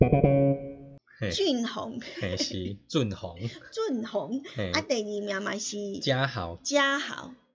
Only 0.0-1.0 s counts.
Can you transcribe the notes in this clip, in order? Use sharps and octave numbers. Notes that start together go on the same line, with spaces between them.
B2
C#3
C#3